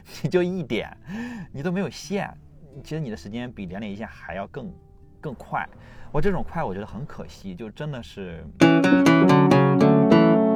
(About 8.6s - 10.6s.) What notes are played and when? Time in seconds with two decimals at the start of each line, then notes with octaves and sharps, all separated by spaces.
8.61 E3 C#4
8.84 F#3
8.92 C#4
9.06 E3
9.21 F#3
9.29 D3
9.51 C#3 C#4
9.81 D3 A3
10.11 E3 A3